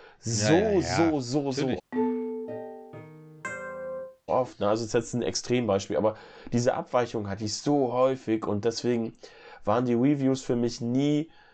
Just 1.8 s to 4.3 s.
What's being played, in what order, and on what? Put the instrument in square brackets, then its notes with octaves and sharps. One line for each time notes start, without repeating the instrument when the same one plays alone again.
[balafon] B3 [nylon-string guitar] G4 A4
[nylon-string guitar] G4 D#5
D#3
[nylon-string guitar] E2 G3 [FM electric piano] C5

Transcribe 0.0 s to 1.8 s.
so, Ja, ja, ja. so, so, so Natürlich.